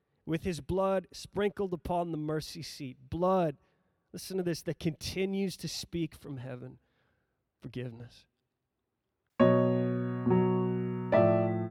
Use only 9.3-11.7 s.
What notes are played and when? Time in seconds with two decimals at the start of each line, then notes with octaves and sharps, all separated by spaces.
9.40 B2 F#3 C#5 D#5
10.26 B2 F#3
11.12 A2 F3 D5 E5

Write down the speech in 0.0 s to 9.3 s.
with his blood sprinkled upon the mercy seat. Blood listen to this, that continues to speak from heaven forgiveness.